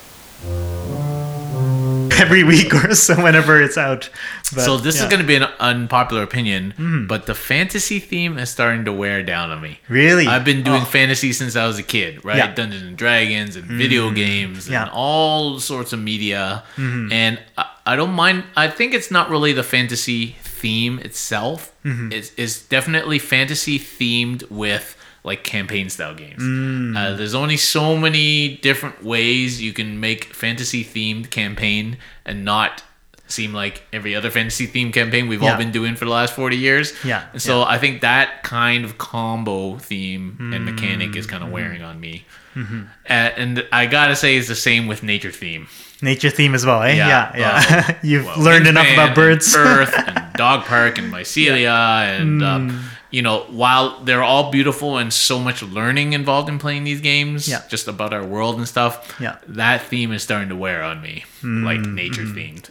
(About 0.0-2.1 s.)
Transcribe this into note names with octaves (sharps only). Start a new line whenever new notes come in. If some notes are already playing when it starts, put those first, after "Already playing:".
F2
D3
C3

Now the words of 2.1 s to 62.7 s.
every week or so whenever it's out. But, So this yeah. Mm-hmm. is going to be an unpopular opinion, but the fantasy theme is starting to wear down on me. really. I've been doing Oh. fantasy since I was a kid, right? Yeah. Mm-hmm. Dungeons and Dragons and video games and Yeah. Mm-hmm. all sorts of media. And I, I don't mind. I think it's not really the fantasy theme itself. Mm-hmm. It's, it's definitely fantasy themed with like campaign style games. Mm. Uh, there's only so many different ways you can make fantasy themed campaign and not seem like every other fantasy themed campaign we've all been doing for the last 40 years. Yeah, And so I think that kind of combo theme and mechanic is kind of wearing on me. Uh, and I gotta say, it's the same with nature theme. nature theme as well, eh? Yeah, Yeah, yeah. You've Well, learned enough about birds. and Earth, and Dog Park, and Mycelia, and Mm. um, you know, while they're all beautiful and so much learning involved in playing these games, Yeah. just about our world and stuff, Yeah. that theme is starting to wear on me, like nature themed.